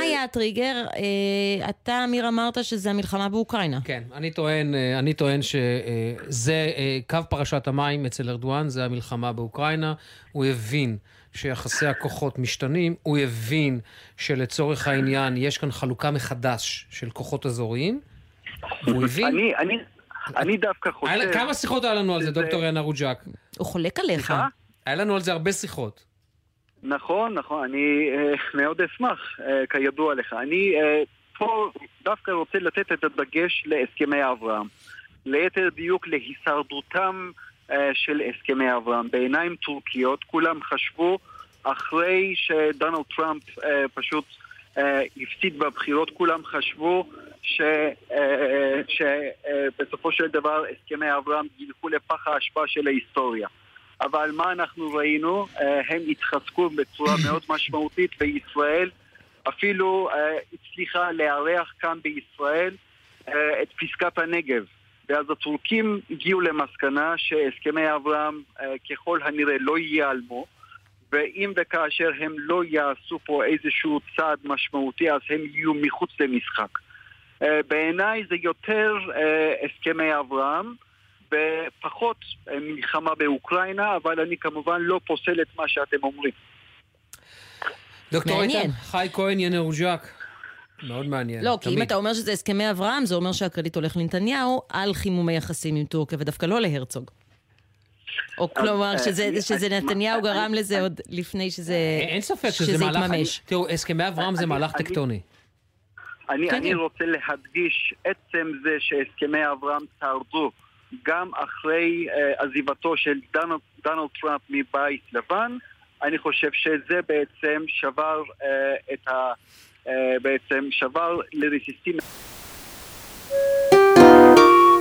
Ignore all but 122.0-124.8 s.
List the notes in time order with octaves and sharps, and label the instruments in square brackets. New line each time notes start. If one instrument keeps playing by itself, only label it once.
[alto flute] C#5
[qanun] G4
[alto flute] B3 [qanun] D#4 F4
[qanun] A#4 D6 [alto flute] C#6